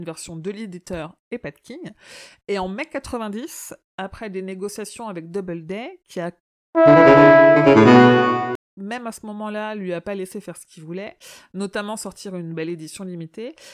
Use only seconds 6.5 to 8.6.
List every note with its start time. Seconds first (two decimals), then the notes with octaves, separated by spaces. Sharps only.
6.77 E4
6.86 D3
6.96 E3
7.06 C#3
7.15 D3
7.55 D3
7.65 C#3
7.75 A2
7.85 B2
7.94 F#4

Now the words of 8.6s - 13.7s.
même à ce moment-là, lui a pas laissé faire ce qu'il voulait, notamment sortir une belle édition limitée,